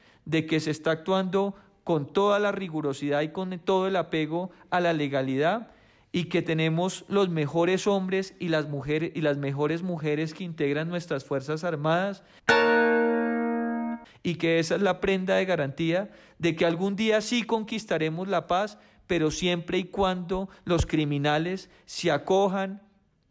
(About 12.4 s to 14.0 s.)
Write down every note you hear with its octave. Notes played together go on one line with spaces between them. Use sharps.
A#3 D#4 A#4 C#5 A5 F#6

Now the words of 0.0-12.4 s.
de que se está actuando con toda la rigurosidad y con todo el apego a la legalidad y que tenemos los mejores hombres y las mujeres y las mejores mujeres que integran nuestras Fuerzas Armadas